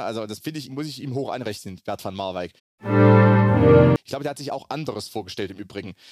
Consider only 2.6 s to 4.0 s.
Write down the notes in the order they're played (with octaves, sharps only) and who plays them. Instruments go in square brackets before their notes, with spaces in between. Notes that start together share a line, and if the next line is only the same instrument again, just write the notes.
[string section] A2 G3 D4 A4 C5
F2 C3 D#3 A#3 D4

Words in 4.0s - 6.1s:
Ich glaube, der hat sich auch anderes vorgestellt im Übrigen.